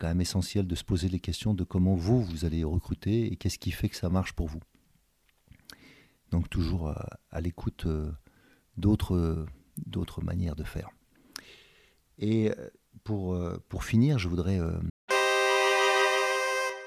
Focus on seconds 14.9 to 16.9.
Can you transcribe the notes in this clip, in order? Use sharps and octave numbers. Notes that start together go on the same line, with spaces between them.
G4 C5 D#5 B5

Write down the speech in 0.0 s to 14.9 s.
quand même essentiel de se poser les questions de comment vous, vous allez recruter et qu'est-ce qui fait que ça marche pour vous. Donc toujours à, l'écoute euh, d'autres, d'autres manières de faire. Et euh, pour, pour finir, je voudrais,